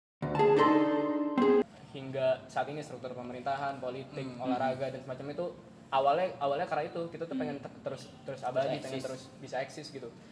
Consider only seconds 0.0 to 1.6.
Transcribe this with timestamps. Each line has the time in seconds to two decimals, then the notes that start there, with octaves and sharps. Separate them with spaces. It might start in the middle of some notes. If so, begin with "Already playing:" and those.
0.22 D2
0.35 G#4 A5
0.56 D4 D#4 A4 C6
1.38 C4 G#4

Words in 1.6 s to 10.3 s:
hingga saat ini struktur pemerintahan, politik, olahraga dan semacam itu awalnya awalnya karena itu kita tuh pengen ter- terus terus abadi, Eksis. pengen terus bisa eksis gitu.